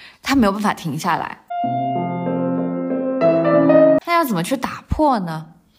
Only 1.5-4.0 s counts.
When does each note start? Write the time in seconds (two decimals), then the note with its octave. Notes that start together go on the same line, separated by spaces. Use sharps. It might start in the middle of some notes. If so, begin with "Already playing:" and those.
Already playing: F5
1.63 C3
1.95 F3
2.26 C4
2.58 C4
2.90 C4
3.21 E3 E5
3.45 D5
3.53 C#3
3.69 D#5